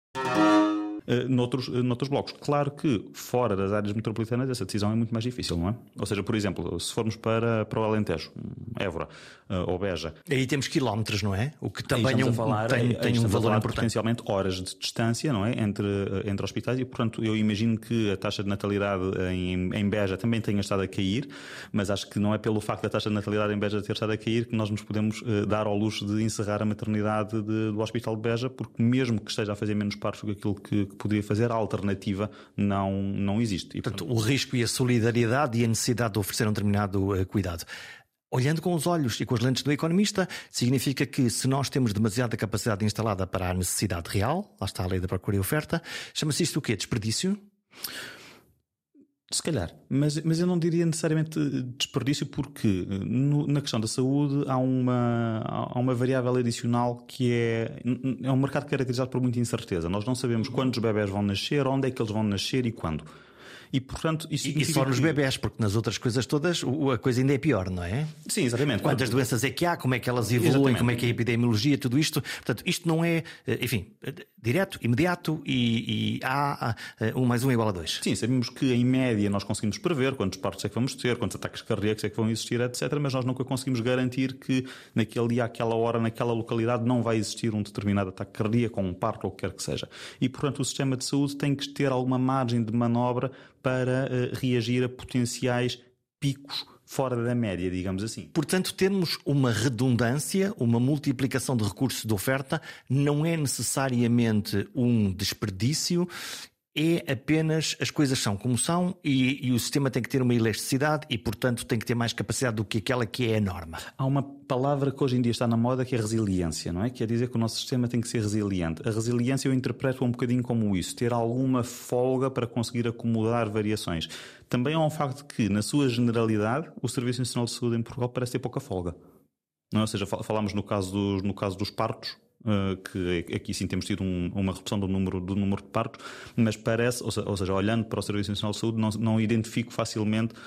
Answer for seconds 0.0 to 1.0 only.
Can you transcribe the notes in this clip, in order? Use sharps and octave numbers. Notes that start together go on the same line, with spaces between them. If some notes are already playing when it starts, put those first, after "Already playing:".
C3
B2
G#2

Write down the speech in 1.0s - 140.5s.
noutros, noutros blocos. Claro que fora das áreas metropolitanas essa decisão é muito mais difícil, não é? Ou seja, por exemplo, se formos para, para o Alentejo, Évora uh, ou Beja. Aí temos quilómetros, não é? O que também é um, falar, tem, tem um valor importante. Potencialmente horas de distância, não é? Entre, entre hospitais e, portanto, eu imagino que a taxa de natalidade em, em Beja também tenha estado a cair, mas acho que não é pelo facto da taxa de natalidade em Beja ter estado a cair que nós nos podemos uh, dar ao luxo de encerrar a maternidade de, do Hospital de Beja, porque mesmo que esteja a fazer menos partos do que aquilo que, que poderia fazer, a alternativa não, não existe. E, portanto, portanto, o risco e a solidariedade e a necessidade de oferecer um determinado uh, cuidado. Olhando com os olhos e com as lentes do economista, significa que se nós temos demasiada capacidade instalada para a necessidade real, lá está a lei da procura e oferta, chama-se isto o quê? Desperdício? Se calhar, mas, mas eu não diria necessariamente desperdício, porque no, na questão da saúde há uma, há uma variável adicional que é, é um mercado caracterizado por muita incerteza. Nós não sabemos quantos bebés vão nascer, onde é que eles vão nascer e quando. E, portanto, isso e, e só nos que... bebés, porque nas outras coisas todas a coisa ainda é pior, não é? Sim, exatamente. Quantas doenças é que há, como é que elas evoluem, exatamente. como é que é a epidemiologia, tudo isto. Portanto, isto não é, eh, enfim, direto, imediato e, e há um mais um igual a dois. Sim, sabemos que em média nós conseguimos prever quantos partos é que vamos ter, quantos ataques cardíacos é que vão existir, etc. Mas nós nunca conseguimos garantir que naquele dia, àquela hora, naquela localidade não vai existir um determinado ataque cardíaco ou um parto ou o que quer que seja. E, portanto, o sistema de saúde tem que ter alguma margem de manobra para uh, reagir a potenciais picos fora da média, digamos assim. Portanto, termos uma redundância, uma multiplicação de recursos de oferta, não é necessariamente um desperdício é apenas as coisas são como são e, e, o sistema tem que ter uma elasticidade e, portanto, tem que ter mais capacidade do que aquela que é a norma. Há uma palavra que hoje em dia está na moda que é resiliência, não é? Quer dizer que o nosso sistema tem que ser resiliente. A resiliência eu interpreto um bocadinho como isso, ter alguma folga para conseguir acomodar variações. Também é um facto que, na sua generalidade, o Serviço Nacional de Saúde em Portugal parece ter pouca folga. Não é? Ou seja, falámos no caso dos, no caso dos partos, que aqui sim temos tido um, uma redução do número, do número de partos, mas parece, ou, ou seja, olhando para o Serviço Nacional de Saúde, não, não, identifico facilmente